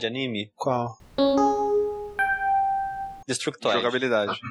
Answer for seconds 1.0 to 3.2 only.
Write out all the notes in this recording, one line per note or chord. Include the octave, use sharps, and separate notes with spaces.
C#4
G#4
G5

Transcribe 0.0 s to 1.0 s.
de anime? Qual?